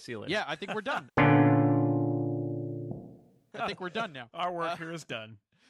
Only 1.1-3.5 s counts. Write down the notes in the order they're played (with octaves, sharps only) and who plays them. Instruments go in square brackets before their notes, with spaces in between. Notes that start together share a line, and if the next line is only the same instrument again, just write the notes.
[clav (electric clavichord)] A#2 D3 B3 C#4 D4 F4